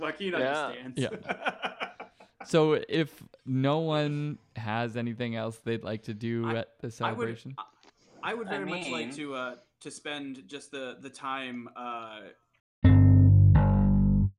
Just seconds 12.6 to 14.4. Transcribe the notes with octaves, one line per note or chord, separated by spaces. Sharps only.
G1 G2 C4
G1 G2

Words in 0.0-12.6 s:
Joaquin Yeah. understands. so if no one has anything else they'd like to do I- at the I would, celebration, I- I would I very much like to uh, to spend just the the time uh,